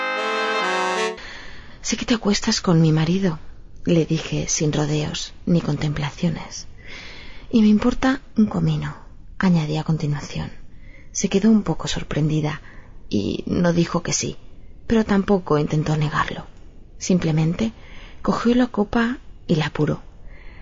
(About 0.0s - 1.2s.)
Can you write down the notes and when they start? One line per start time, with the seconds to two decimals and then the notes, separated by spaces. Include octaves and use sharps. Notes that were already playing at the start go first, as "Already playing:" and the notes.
Already playing: G#3 C4 D#4 G#4 C5
0.16 A3
0.62 F#3
0.96 A3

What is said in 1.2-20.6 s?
Sé que te acuestas con mi marido, le dije sin rodeos ni contemplaciones. Y me importa un comino, añadí a continuación. Se quedó un poco sorprendida y no dijo que sí, pero tampoco intentó negarlo. Simplemente cogió la copa y la apuró.